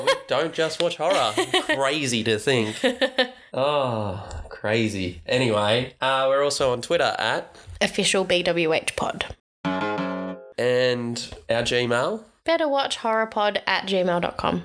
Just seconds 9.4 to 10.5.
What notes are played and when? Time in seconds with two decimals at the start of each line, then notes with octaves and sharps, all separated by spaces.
9.65 F#2
9.81 G#2
9.98 F#2